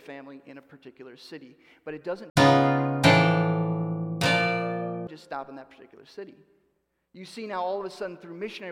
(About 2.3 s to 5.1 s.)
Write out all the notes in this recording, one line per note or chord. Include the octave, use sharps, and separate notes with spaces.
C#3 B3 D#4 F4
A2 E3 F3 D4 G5
A#2 F3 D5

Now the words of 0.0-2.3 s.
family in a particular city, but it doesn't